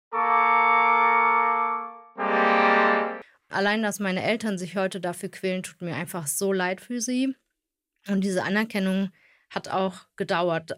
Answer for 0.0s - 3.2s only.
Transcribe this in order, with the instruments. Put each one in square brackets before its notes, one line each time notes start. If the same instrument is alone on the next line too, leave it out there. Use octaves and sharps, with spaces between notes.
[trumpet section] A#3 A4 A#5 C#6 D6
G3 G#3 A#3 C4 G4 A4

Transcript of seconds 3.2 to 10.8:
Allein, dass meine Eltern sich heute dafür quälen, tut mir einfach so leid für sie. Und diese Anerkennung hat auch gedauert.